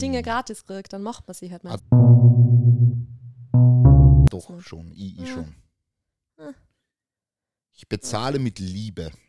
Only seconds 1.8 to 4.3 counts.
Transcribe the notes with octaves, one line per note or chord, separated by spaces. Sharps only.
B2
A#2
B2
C#2 C#3